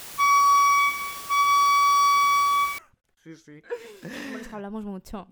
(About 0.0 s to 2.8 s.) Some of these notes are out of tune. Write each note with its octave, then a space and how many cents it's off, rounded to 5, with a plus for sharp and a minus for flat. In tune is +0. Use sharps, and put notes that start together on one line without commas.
C#6 +40
C#6 +45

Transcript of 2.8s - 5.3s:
Sí, sí. Bueno, es que hablamos mucho.